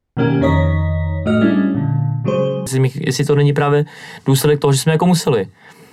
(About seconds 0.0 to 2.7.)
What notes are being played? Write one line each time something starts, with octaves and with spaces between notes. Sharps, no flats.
B2 D#3 A#3 C#4 G4
F2 D#3 D#4 C#5 D#5 B6
A2 A3 F#4 D#5 F6
G3 G#3 C#4 D4 E4
A#2 D3
C#3 F#3 G#3 G#4 C5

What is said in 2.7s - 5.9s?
jsme jestli to není právě důsledek toho, že jsme jako museli.